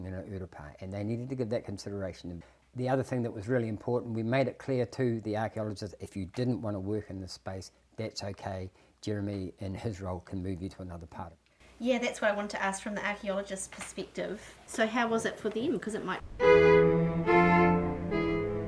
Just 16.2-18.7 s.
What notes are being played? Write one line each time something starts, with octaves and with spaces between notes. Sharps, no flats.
F2 E3 G#4 B4
F2 D3 F3 F4 A4
G#2 E3 E4 G#4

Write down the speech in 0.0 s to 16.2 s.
in at Urupā. And they needed to give that consideration. The other thing that was really important, we made it clear to the archaeologists if you didn't want to work in this space, that's okay. Jeremy, in his role, can move you to another part. Yeah, that's what I wanted to ask from the archaeologist's perspective. So, how was it for them? Because it might